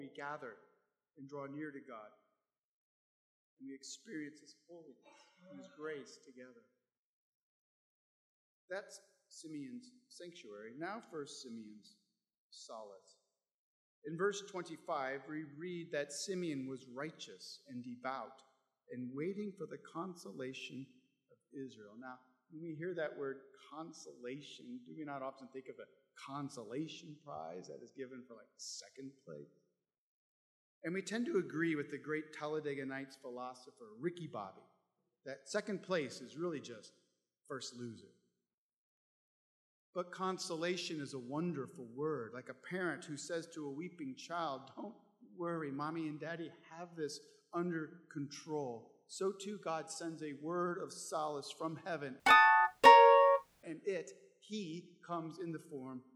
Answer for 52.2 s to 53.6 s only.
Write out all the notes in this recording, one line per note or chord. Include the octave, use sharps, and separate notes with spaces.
F#4 A5 D#6
A#4 C#5